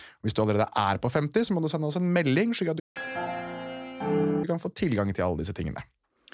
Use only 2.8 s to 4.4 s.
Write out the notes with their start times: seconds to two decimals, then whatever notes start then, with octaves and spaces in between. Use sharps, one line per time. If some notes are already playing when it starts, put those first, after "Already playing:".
2.97 C4 G#6
3.15 A#1 F5 A5
4.00 G2 D3 E3 A4 G5